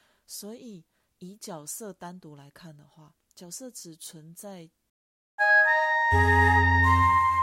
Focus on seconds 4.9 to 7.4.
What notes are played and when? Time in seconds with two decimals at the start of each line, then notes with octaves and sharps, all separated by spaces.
5.40 D#5 G#5
5.67 A#5
6.12 F2 G#4
6.84 C6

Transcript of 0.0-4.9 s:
所以以角色单独来看的话，角色只存在